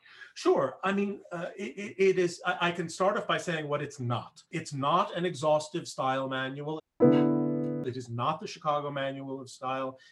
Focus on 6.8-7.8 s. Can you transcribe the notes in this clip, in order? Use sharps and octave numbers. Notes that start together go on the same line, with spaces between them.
D3 B3 E4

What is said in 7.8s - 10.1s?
It is not the Chicago Manual of Style.